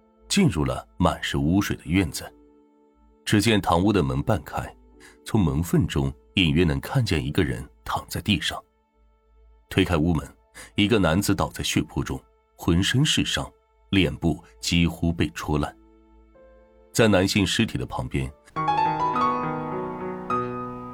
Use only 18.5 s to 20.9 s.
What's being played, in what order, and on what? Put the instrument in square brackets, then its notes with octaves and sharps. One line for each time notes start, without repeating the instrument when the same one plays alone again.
[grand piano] D#3 C#6
G#5
A5
D#3
B5
B3 D#6
C#6
D#3
F#3
F#3
B2 D#6